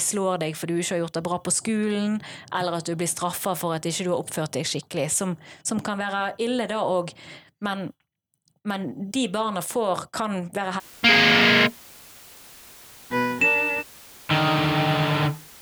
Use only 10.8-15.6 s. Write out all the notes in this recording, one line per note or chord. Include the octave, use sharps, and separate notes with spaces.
G#3 A#3
B2 B4
D4 A#4 E7
D3 D#3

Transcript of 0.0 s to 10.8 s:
slår deg fordi du ikke har gjort det bra på skolen, eller at du blir straffa for at ikke du har oppført deg skikkelig, som, som kan være ille da òg, men, men de barna får, kan være